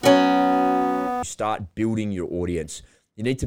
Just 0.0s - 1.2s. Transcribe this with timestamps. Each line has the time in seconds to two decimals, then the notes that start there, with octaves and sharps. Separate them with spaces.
0.03 F#3 B3 C#4 F#4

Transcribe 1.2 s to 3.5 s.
start building your audience. You need to